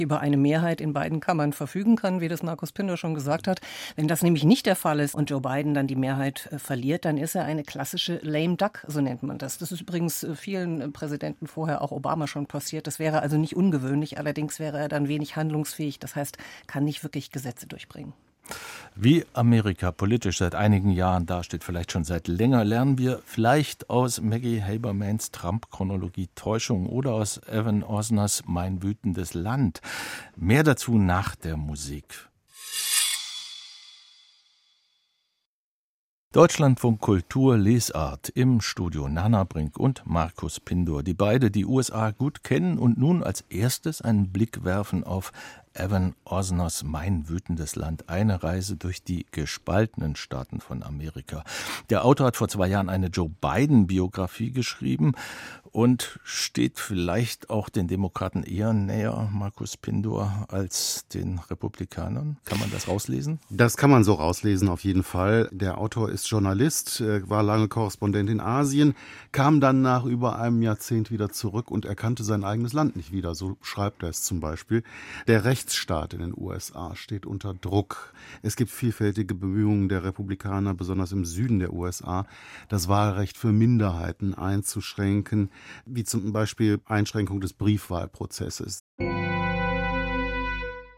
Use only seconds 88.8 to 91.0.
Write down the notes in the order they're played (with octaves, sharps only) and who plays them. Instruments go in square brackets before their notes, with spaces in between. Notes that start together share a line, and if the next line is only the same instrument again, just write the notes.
[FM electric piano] G1 F3 C#7 [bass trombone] C4 [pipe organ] B4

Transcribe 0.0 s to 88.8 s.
über eine Mehrheit in beiden Kammern verfügen kann, wie das Markus Pinder schon gesagt hat. Wenn das nämlich nicht der Fall ist und Joe Biden dann die Mehrheit äh, verliert, dann ist er eine klassische lame duck, so nennt man das. Das ist übrigens äh, vielen äh, Präsidenten vorher, auch Obama schon passiert. Das wäre also nicht ungewöhnlich, allerdings wäre er dann wenig handlungsfähig. Das heißt, kann nicht wirklich Gesetze durchbringen. Wie Amerika politisch seit einigen Jahren dasteht, vielleicht schon seit länger, lernen wir vielleicht aus Maggie Habermans Trump-Chronologie Täuschung oder aus Evan Osners Mein wütendes Land. Mehr dazu nach der Musik. Deutschlandfunk Kultur Lesart im Studio Nana Brink und Markus Pindor, die beide die USA gut kennen und nun als erstes einen Blick werfen auf Evan Osners Mein wütendes Land, eine Reise durch die gespaltenen Staaten von Amerika. Der Autor hat vor zwei Jahren eine Joe Biden-Biografie geschrieben und steht vielleicht auch den Demokraten eher näher, Markus Pindor, als den Republikanern. Kann man das rauslesen? Das kann man so rauslesen, auf jeden Fall. Der Autor ist Journalist, war lange Korrespondent in Asien, kam dann nach über einem Jahrzehnt wieder zurück und erkannte sein eigenes Land nicht wieder. So schreibt er es zum Beispiel. Der Rechtsstaat in den USA steht unter Druck. Es gibt vielfältige Bemühungen der Republikaner, besonders im Süden der USA, das Wahlrecht für Minderheiten einzuschränken wie zum Beispiel Einschränkung des Briefwahlprozesses.